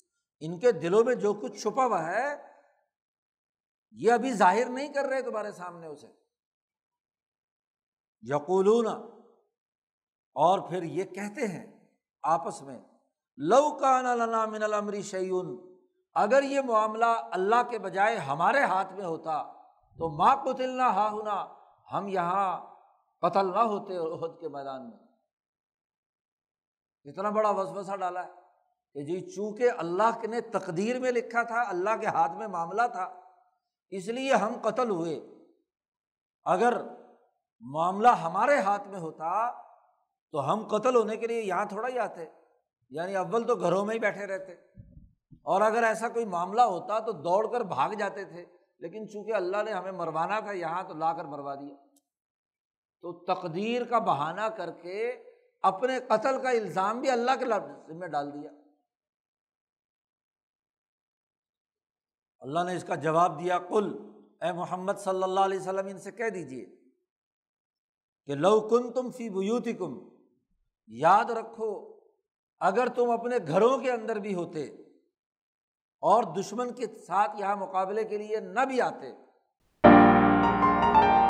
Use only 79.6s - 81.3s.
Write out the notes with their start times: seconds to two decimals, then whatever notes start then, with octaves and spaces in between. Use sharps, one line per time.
79.84 A#1 A#2 G3 A#3 D4 G5
80.43 A#5
80.62 C6
80.82 A#5
80.95 A5
81.02 G5